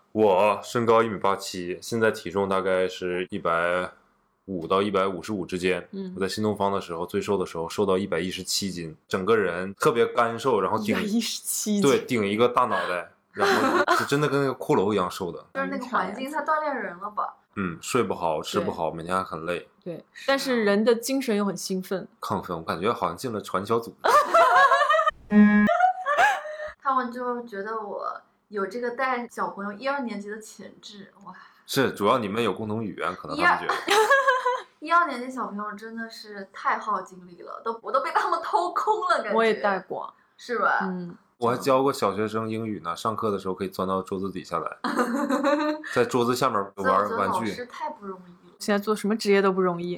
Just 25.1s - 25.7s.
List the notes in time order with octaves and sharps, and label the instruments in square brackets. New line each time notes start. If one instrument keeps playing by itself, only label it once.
[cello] G#3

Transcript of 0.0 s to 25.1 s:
我身高一米八七，现在体重大概是一百五到一百五十五之间。嗯我在新东方的时候，最瘦的时候瘦到一百一十七斤，整个人特别干瘦，然后顶一百一十七，对，顶一个大脑袋，然后 就真的跟那个骷髅一样瘦的。就是那个环境太锻炼人了吧？嗯，睡不好，吃不好，每天还很累，对，但是人的精神又很兴奋。亢奋。我感觉好像进了传销组织。